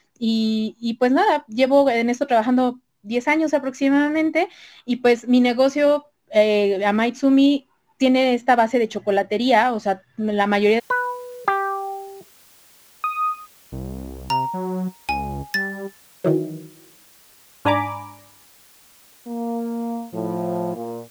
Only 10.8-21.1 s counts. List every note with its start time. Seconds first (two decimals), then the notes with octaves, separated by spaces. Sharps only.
10.90 B4
11.48 G4
13.04 D#6
13.72 C2
14.30 C3 A#5
14.54 F#3
15.09 C#2 G#5
15.54 G3 A6
16.24 D#3 E3 F#3
17.65 G#2 D4 G#5 A#5 B5 D6
19.27 A#3
20.13 A2 F3
20.75 A#2